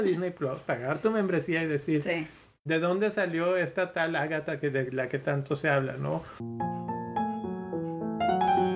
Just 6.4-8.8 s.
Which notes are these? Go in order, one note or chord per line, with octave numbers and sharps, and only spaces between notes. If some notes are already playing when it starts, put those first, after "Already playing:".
Already playing: A#2
F3 G#5
A#3 A5
A3 G#5
F#3
E3
A3
F5
F#3 F#5
G#5
G5
F#3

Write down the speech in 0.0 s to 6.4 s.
Disney Plus, pagar tu membresía y decir, Sí. ¿de dónde salió esta tal Agatha que de la que tanto se habla, no?